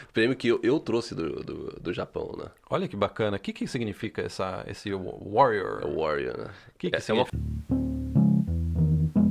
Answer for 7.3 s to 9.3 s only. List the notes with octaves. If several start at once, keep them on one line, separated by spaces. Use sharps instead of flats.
D1
D1 C4
C#3 F3 G#3
E2
E2 D#3
F1 F3 G#3 B3